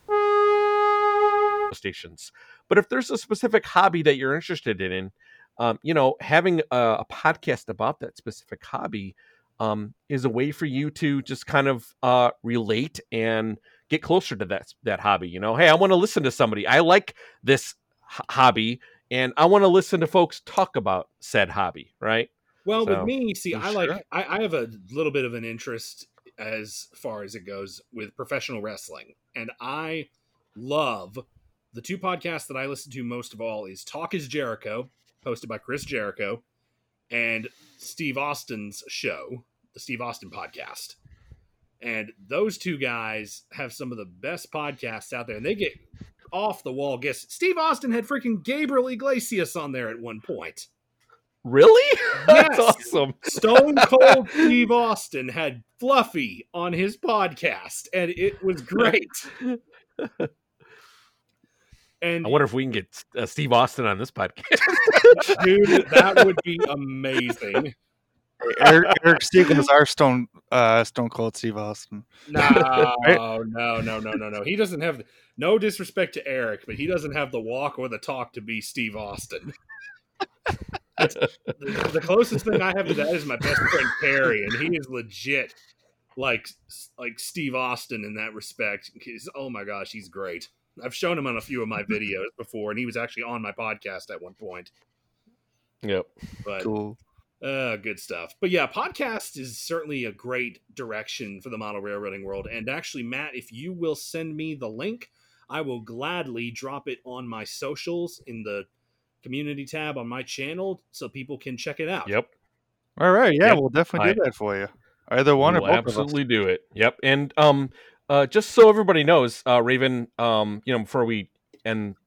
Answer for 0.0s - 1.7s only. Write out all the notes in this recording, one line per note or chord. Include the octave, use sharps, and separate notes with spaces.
G#4